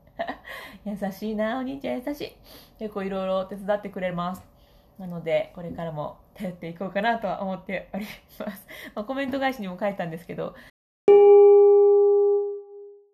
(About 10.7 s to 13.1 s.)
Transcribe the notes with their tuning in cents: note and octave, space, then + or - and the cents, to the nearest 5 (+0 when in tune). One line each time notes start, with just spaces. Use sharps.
G#4 -40